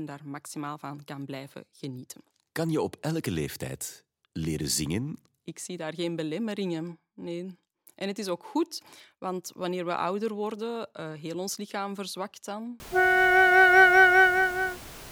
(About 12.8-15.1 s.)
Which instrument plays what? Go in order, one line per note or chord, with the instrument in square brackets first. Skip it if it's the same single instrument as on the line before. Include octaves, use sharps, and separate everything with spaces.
[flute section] F#4 F5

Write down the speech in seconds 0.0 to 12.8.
daar maximaal van kan blijven genieten. Kan je op elke leeftijd leren zingen? Ik zie daar geen belemmeringen. Nee. En het is ook goed, want wanneer we ouder worden, uh, heel ons lichaam verzwakt dan.